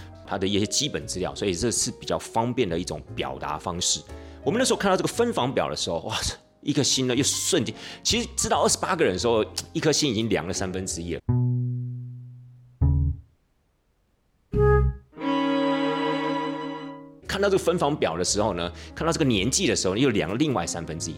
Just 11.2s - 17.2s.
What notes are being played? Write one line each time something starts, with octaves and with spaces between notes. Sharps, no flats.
B2
D#1 C#3
C2 G#4
D#3 C#4 B5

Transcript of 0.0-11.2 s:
他的一些基本资料，所以这是比较方便的一种表达方式。我们那时候看到这个分房表的时候，哇！一颗心呢，又瞬间，其实知道二十八个人的时候，一颗心已经凉了三分之一了。